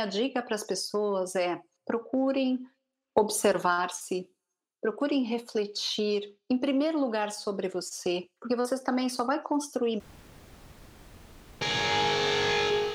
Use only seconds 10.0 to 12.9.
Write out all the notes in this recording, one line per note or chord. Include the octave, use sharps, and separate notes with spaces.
G#4 A#4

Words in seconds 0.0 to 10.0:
dica para as pessoas é procurem observar-se, procurem refletir, em primeiro lugar, sobre você, porque você também só vai construir